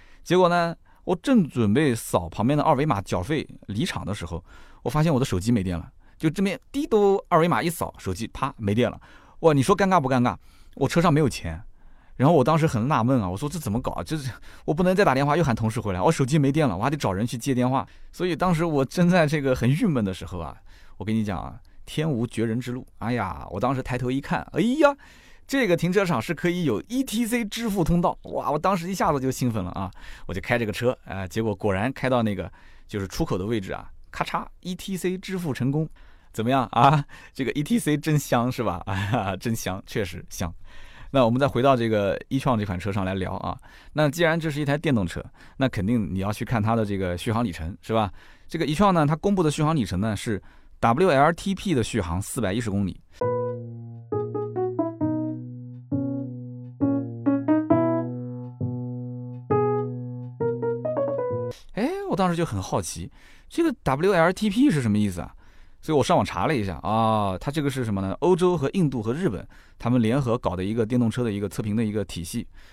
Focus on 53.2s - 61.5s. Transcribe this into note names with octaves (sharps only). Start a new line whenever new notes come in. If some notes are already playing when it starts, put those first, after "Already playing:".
A#2 B4
A#2 G#4
G#4
F#4
E4
B2 D#4
B2 C#4
A#2 C#4
C#4
D#4
B2 E4
B2
B2 G#4
B2 A#4
A#4
D#5
C#5
C#5
B4
A#2